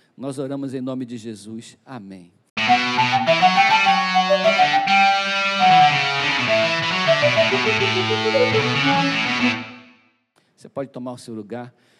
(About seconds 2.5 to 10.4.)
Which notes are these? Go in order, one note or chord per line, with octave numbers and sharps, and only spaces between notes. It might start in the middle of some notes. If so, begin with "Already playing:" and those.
A2
B2 F#5
B2 A5
G5
E3 E5
F#3 F#5
A3 G5
G3 A5
F#3 G5
F#5
D5
G3 E5
D3 F#5
G5
G3 G5
F#3 F#5
E3
D3
C#3
D3
C#3
B2
A2 E5
E3
E3
F#3
D3 E5
B2 D5
A2 E5
B2 G4
A2 A4
A2 G4
F#4
A4
A4
C#5
B4
A2 A4
C#3
B2
C#3
D3 C#4
F#3
E3
A2
B2
A2 B3